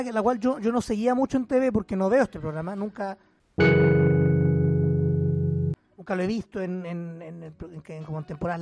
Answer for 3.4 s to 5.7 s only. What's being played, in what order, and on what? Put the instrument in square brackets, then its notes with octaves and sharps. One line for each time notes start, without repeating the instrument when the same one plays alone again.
[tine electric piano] F#2 C#3 E3 G#4 F#6 C#7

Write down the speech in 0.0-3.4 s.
que la cual yo, yo no seguía mucho en TV porque no veo este programa, nunca